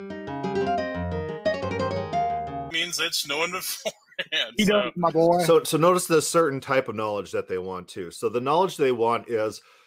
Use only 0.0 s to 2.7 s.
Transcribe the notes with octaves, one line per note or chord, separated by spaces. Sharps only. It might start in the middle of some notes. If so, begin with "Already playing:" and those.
Already playing: G3
D#4
C#3
G3 G#4
G4
C4
F5
C4 D#5
F2
D#3
G#3
C#4 D#5
C#5
G2 C5
A#4
D#3 C5
C#5
G#3
D#2 F5
D#2
C#3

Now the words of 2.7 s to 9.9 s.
means it's known beforehand. You So- know, my boy. So so notice the certain type of knowledge that they want too. So the knowledge they want is